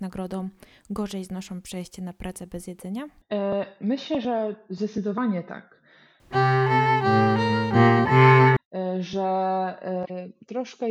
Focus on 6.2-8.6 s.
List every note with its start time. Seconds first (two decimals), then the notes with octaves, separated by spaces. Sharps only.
6.33 C3 G4
6.68 A4
7.03 A2 G4
7.38 A#4
7.73 A#2 G4
8.08 C3 A4